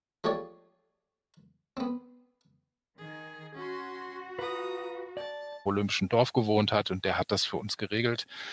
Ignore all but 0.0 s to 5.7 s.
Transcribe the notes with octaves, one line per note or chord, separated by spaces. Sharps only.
F3 A3 G4 G#4 C#5 D5
B3 C4
D#3 G#4
C#4 F#4 C6
F4 B4 A#5 D#6
D5 A5